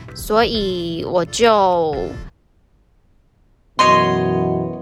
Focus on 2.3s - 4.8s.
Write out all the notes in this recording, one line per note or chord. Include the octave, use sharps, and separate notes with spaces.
F#2 B2 E3 C#5 D#5 C6